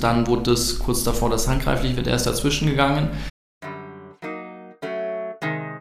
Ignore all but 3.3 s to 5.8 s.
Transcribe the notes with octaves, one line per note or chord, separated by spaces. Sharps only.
F#2 D3 G3
F#3 A#3 D#4
F#3 A3 C#4
C3 D#3 G#3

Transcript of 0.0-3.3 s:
dann wurde es kurz davor, dass handgreiflich wird, er ist dazwischen gegangen